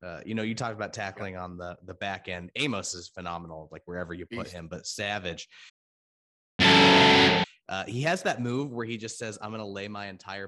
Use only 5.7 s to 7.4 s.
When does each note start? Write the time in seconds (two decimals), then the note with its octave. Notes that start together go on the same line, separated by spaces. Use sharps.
6.60 F#2 A4